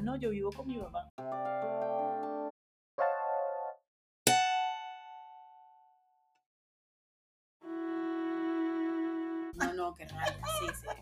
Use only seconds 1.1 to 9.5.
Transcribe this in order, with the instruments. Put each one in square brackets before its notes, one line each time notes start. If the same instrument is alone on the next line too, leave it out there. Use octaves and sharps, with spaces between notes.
[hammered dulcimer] C3
D5
F5
A3
G5
D4
A5
[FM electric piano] C5 C#5 D#5 F5 F#5 A5
[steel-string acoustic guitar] F#5 A5
[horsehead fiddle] E4 F#4